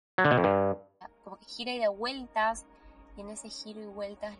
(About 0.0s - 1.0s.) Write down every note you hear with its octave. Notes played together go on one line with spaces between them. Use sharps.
F#3
D3
B2
F2
G2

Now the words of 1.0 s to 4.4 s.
como que gira y da vueltas, y en ese giro y vueltas